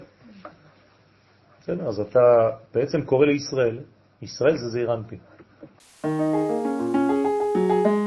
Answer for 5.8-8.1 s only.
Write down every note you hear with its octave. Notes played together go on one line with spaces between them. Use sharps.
D#3
D#4
G#4
A#3
C#4
A#2
C#4
G#4
G#4
G#4
F#3
G#4
G#3